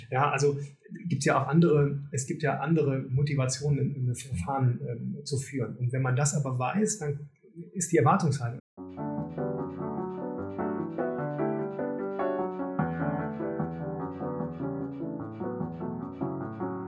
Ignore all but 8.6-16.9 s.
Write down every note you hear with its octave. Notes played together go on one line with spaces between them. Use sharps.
F#2
D3 A3 D4
E2
D3 G3 B3 F#4
F#2
D3 F#3 A3
F#3
B3 D4
G2
F#3 A3 D4 F#4
E3
B3 F#4 B4 E5
D3
A3 E4 G4
G3
B3 D4
G3
D4 F#4 C#5 E5
F#3
C#4 F#4
E2
D3 A3 C#4
A3
E4 G4 B4 D5
E2
D3 G3
F#2
D3 F#3 B3
E2
C#3 G3 C#4
C#3
E3 A3 D4
A2
F#3 B3
E2
B2 F#3 A3
F#2
C#3 F#3 C#4 E4
A2
F#3 C#4